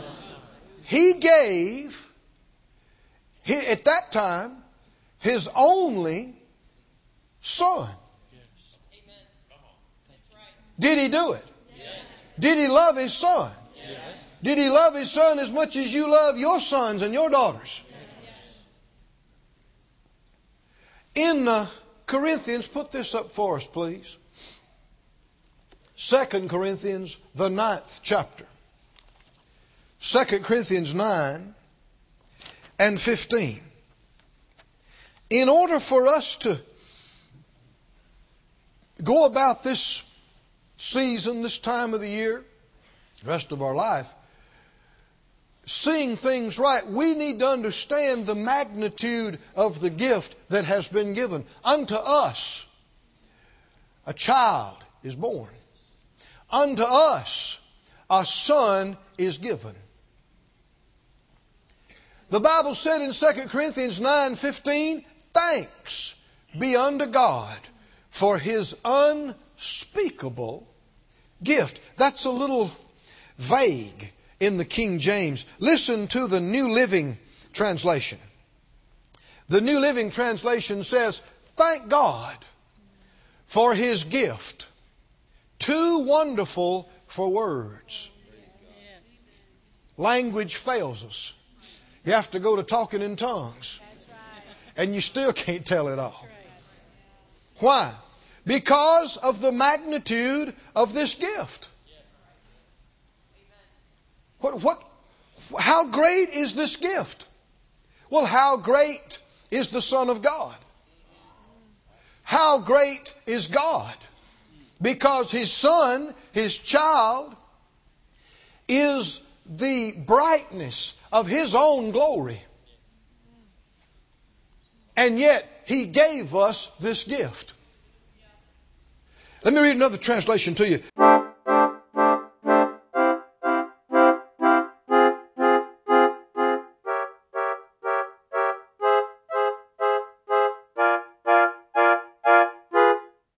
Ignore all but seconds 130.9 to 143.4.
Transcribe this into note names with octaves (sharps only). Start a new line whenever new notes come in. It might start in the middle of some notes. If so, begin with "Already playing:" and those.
A3 D4 G4 C5 E5
A3 D4 G4 C5 E5
A3 D4 G4 C5 E5
A3 D4 G4 C5 E5
C4 E4 G4 C5 F5
C4 E4 G4 C5 F5
C4 E4 G4 C5 F5
C4 E4 G4 C5 F5
C4 F4 G#4
C4 F4 G#4
C4 F4 G#4
C4 F4 G#4
G4 A#4 C#5 E5
G4 A#4 C#5 E5
G4 A#4 C#5 E5
G4 A#4 C#5 E5
G#4 C5 E5
G#4 C5 E5
G#4 C5 E5
G#4 C5 E5
F4 A#4 D5 F5 G#5
F4 A#4 D5 F5 G#5
F4 A#4 D5 F5 G#5
F4 A#4 D5 F5 G#5
F4 G#4 B4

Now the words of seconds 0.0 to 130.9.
He gave, he, at that time, his only son. Did he do it? Did he love his son? Did he love his son as much as you love your sons and your daughters? In uh, Corinthians, put this up for us, please. Second Corinthians, the ninth chapter. Second Corinthians 9 and 15. In order for us to go about this season, this time of the year, the rest of our life, seeing things right, we need to understand the magnitude of the gift that has been given. Unto us, a child is born. Unto us, a son is given. The Bible said in 2 Corinthians 9:15, "Thanks be unto God for his unspeakable gift." That's a little vague in the King James. Listen to the New Living Translation. The New Living Translation says, Thank God for His gift. Too wonderful for words. Language fails us. You have to go to talking in tongues. And you still can't tell it all. Why? Because of the magnitude of this gift. What, what, how great is this gift? Well, how great is the Son of God? How great is God? Because His Son, His child, is the brightness of His own glory. And yet, He gave us this gift. Let me read another translation to you.